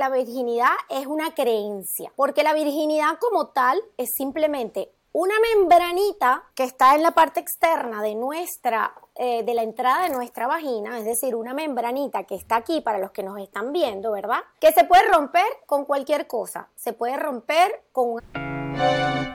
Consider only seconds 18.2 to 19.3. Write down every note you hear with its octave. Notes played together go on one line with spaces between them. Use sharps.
C#3 E3 F5
C4 D5 F#5